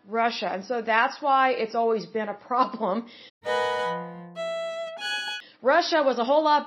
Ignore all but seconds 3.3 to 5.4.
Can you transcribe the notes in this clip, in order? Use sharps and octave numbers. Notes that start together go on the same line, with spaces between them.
A#4 B4 D#5 F#5 G#5 B5
F3
E5
G#5 F#6 G#6